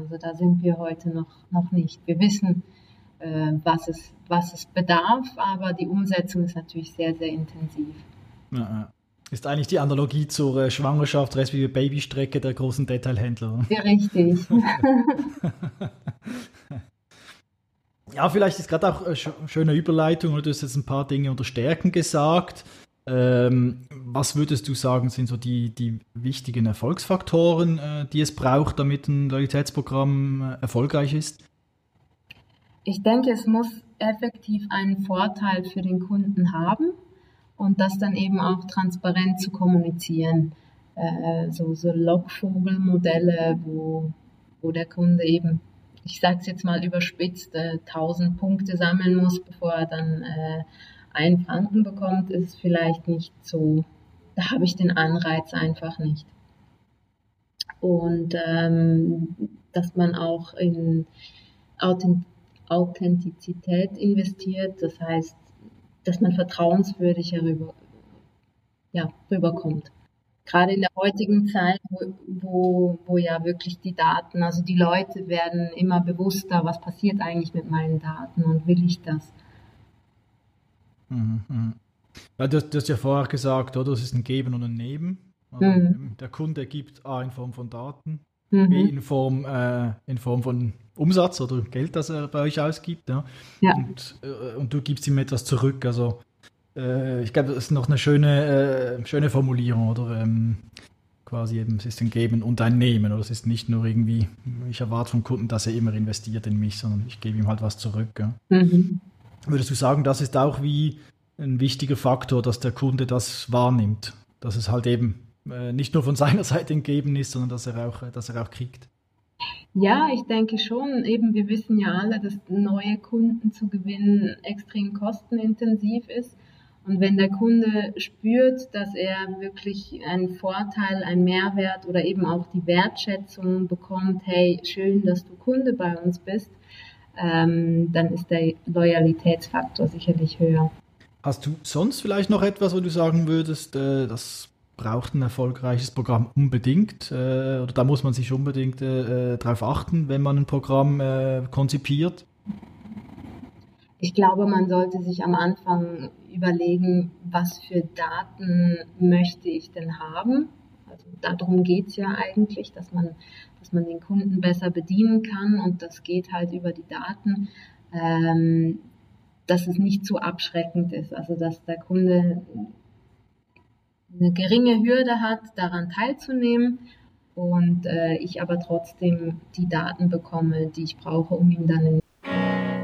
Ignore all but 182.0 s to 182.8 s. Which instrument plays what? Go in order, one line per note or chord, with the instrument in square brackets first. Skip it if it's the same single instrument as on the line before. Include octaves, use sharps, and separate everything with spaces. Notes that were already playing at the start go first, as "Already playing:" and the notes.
[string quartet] F#2 B2 F#3 G#3 C#4